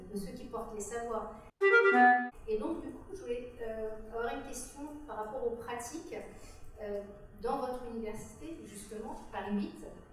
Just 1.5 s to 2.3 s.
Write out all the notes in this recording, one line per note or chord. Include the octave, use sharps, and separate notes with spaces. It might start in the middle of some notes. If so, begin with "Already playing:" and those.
G4
A#4
G4
B3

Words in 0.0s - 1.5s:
de, ceux qui portent les savoirs.